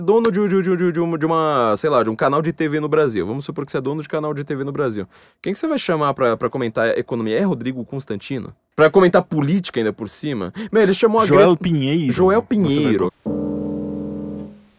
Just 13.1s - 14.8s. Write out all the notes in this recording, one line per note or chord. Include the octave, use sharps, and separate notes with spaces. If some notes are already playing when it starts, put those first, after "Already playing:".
E1 D3 A#3